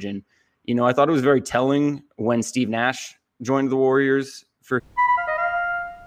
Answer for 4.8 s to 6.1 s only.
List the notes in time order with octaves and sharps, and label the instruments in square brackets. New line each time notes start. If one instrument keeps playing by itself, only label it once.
[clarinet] B5
B5
F5
D#5
F5